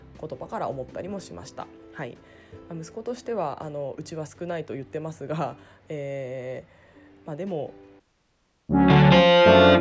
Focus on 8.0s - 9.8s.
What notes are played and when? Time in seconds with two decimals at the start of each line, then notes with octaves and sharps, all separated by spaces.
8.69 D2 F#3 C#4
8.90 D3
9.12 F4 C5
9.45 F#2 A3 D4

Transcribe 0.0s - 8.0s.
言葉から思ったりもしました。はい、息子としてはあのうちは少ないと言ってますが、えーまあ、でも